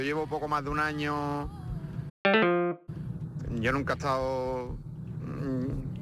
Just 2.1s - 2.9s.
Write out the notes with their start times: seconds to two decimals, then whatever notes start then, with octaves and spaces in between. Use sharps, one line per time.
2.25 G3
2.34 A3
2.42 F3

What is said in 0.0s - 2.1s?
llevo poco más de un año.